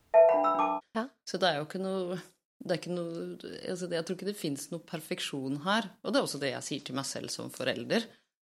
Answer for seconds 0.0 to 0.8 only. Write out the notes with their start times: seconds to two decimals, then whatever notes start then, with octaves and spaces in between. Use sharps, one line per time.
0.14 B4 E5 A5
0.29 F#5 B5
0.34 D4
0.44 B5 E6
0.55 D4 A5 D6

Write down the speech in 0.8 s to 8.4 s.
Ja. Så det er jo ikke noe, er ikke noe altså Jeg tror ikke det fins noe perfeksjon her. Og det er også det jeg sier til meg selv som forelder.